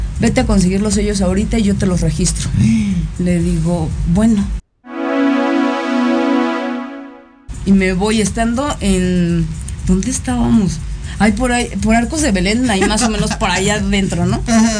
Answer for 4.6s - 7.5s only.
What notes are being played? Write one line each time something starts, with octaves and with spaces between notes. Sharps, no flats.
B3 C#4 E4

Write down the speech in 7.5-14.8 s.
y me voy estando en... ¿Dónde estábamos? Ay, por ahí, por Arcos de Belén, ahí más o menos por allá adentro, ¿no?